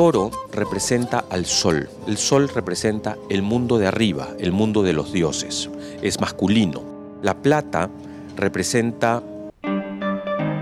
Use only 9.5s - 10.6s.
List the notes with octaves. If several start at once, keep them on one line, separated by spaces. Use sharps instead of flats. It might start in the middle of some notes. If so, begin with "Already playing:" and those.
G3 D4
G2 D5
D5
D#3 G#3 C4 D#4